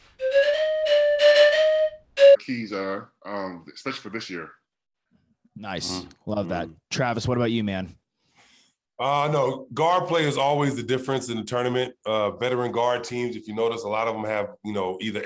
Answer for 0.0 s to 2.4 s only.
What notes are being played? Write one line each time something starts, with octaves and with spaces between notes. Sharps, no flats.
C5
C#5
D5
D#5
D5
D5
D5
D#5
C#5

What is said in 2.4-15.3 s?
keys, uh, um, especially for this year. Nice. Mhm. Love that. Mhm. Travis, what about you, man? Uh no, guard play is always the difference in the tournament. Uh, veteran guard teams, if you notice, a lot of them have you know either